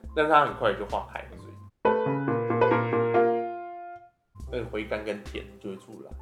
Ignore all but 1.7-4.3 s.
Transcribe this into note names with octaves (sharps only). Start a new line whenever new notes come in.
A3 B4
C#3
A#2
A#2
B4
A#2 A#4
A#2
A#3 F4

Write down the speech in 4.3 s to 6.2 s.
那个回甘跟甜就会出来。